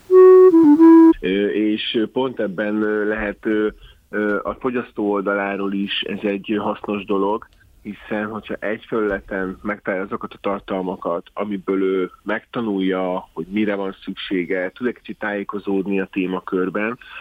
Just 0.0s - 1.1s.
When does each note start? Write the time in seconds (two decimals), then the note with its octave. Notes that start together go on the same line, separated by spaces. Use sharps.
0.11 F#4
0.52 E4
0.64 D4
0.78 E4